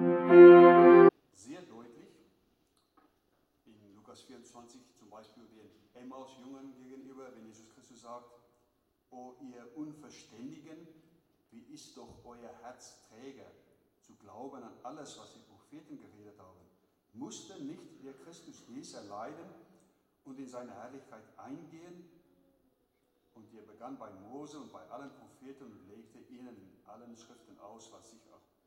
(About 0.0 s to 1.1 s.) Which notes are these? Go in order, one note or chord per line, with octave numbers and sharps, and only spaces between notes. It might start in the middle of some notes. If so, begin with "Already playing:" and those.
Already playing: F3 C4
F4
G4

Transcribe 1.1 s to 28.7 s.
sehr deutlich, in Lukas 24 zum Beispiel den Emmaus-Jüngern gegenüber, wenn Jesus Christus sagt, O ihr Unverständigen, wie ist doch euer Herz träger, zu glauben an alles, was die Propheten geredet haben? Musste nicht der Christus dies erleiden und in seine Herrlichkeit eingehen? Und er begann bei Mose und bei allen Propheten und legte ihnen in allen Schriften aus, was sich auf,